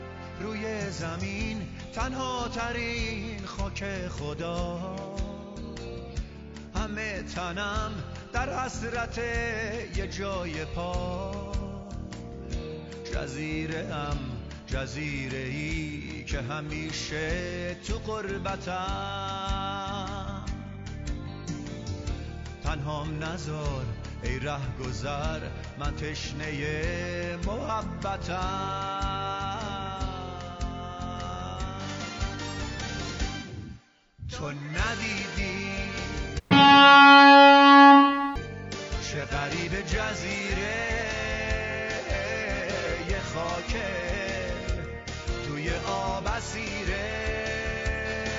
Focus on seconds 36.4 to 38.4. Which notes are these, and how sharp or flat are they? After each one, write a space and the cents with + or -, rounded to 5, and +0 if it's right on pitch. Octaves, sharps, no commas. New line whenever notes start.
C#4 +20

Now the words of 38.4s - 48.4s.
چه غریب جزیره؟ یه خاکه توی آب اسیره.